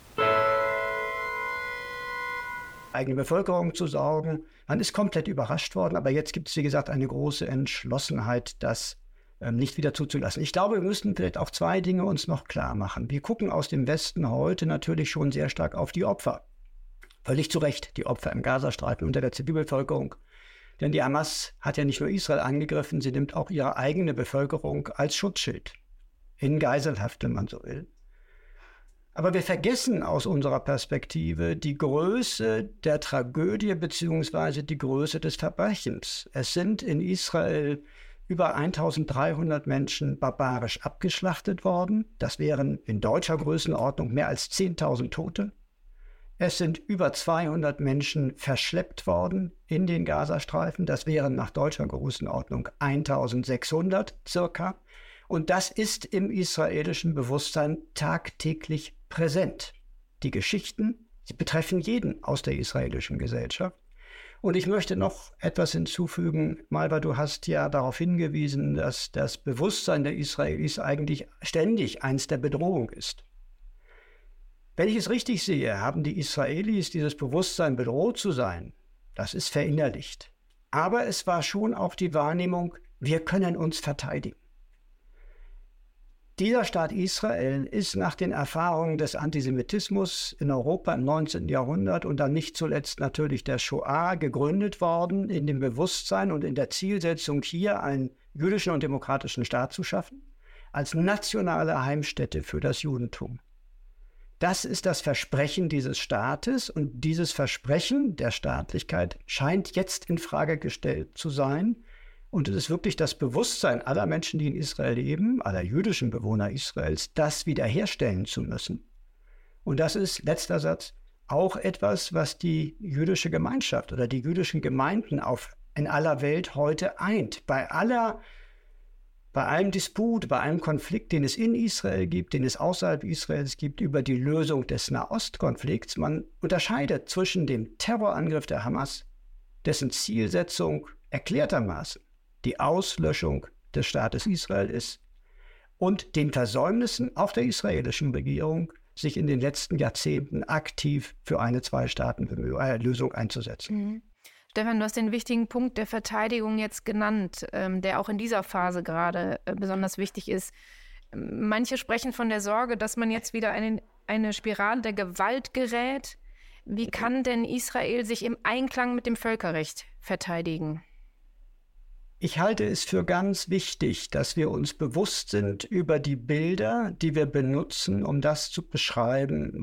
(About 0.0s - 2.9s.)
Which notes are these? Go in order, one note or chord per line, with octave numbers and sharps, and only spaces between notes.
A4 B4 C#5 E5 C6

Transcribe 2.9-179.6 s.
eigenen Bevölkerung zu sorgen. Man ist komplett überrascht worden, aber jetzt gibt es, wie gesagt, eine große Entschlossenheit, das ähm, nicht wieder zuzulassen. Ich glaube, wir müssen vielleicht auch zwei Dinge uns noch klar machen. Wir gucken aus dem Westen heute natürlich schon sehr stark auf die Opfer. Völlig zu Recht, die Opfer im Gazastreifen unter der Zivilbevölkerung. Denn die Hamas hat ja nicht nur Israel angegriffen, sie nimmt auch ihre eigene Bevölkerung als Schutzschild. In Geiselhaft, wenn man so will. Aber wir vergessen aus unserer Perspektive die Größe der Tragödie beziehungsweise die Größe des Verbrechens. Es sind in Israel über 1300 Menschen barbarisch abgeschlachtet worden. Das wären in deutscher Größenordnung mehr als 10.000 Tote. Es sind über 200 Menschen verschleppt worden in den Gazastreifen. Das wären nach deutscher Größenordnung 1600 circa. Und das ist im israelischen Bewusstsein tagtäglich präsent. Die Geschichten, sie betreffen jeden aus der israelischen Gesellschaft. Und ich möchte noch etwas hinzufügen. Malva, du hast ja darauf hingewiesen, dass das Bewusstsein der Israelis eigentlich ständig eins der Bedrohung ist. Wenn ich es richtig sehe, haben die Israelis dieses Bewusstsein, bedroht zu sein. Das ist verinnerlicht. Aber es war schon auch die Wahrnehmung, wir können uns verteidigen. Dieser Staat Israel ist nach den Erfahrungen des Antisemitismus in Europa im 19. Jahrhundert und dann nicht zuletzt natürlich der Shoah gegründet worden, in dem Bewusstsein und in der Zielsetzung, hier einen jüdischen und demokratischen Staat zu schaffen, als nationale Heimstätte für das Judentum. Das ist das Versprechen dieses Staates und dieses Versprechen der Staatlichkeit scheint jetzt in Frage gestellt zu sein und es ist wirklich das Bewusstsein aller Menschen, die in Israel leben, aller jüdischen Bewohner Israels, das wiederherstellen zu müssen. Und das ist, letzter Satz, auch etwas, was die jüdische Gemeinschaft oder die jüdischen Gemeinden auf, in aller Welt heute eint. Bei aller bei allem Disput, bei allem Konflikt, den es in Israel gibt, den es außerhalb Israels gibt, über die Lösung des Nahostkonflikts, man unterscheidet zwischen dem Terrorangriff der Hamas, dessen Zielsetzung erklärtermaßen die Auslöschung des Staates Israel ist, und den Versäumnissen auch der israelischen Regierung, sich in den letzten Jahrzehnten aktiv für eine Zwei-Staaten-Lösung einzusetzen. Mhm. Stefan, du hast den wichtigen Punkt der Verteidigung jetzt genannt, ähm, der auch in dieser Phase gerade äh, besonders wichtig ist. Manche sprechen von der Sorge, dass man jetzt wieder eine, eine Spirale der Gewalt gerät. Wie kann denn Israel sich im Einklang mit dem Völkerrecht verteidigen? Ich halte es für ganz wichtig, dass wir uns bewusst sind über die Bilder, die wir benutzen, um das zu beschreiben,